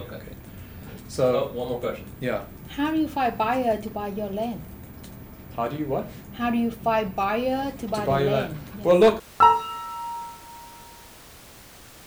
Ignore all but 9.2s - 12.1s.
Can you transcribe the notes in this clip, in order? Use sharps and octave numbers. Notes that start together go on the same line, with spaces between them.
A#5 E6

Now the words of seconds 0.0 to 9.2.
Okay. So Oh, one more question. yeah, How do you find buyer to buy your land? how do you what? How do you find buyer to buy to buy your land? land. Yes. Well, look,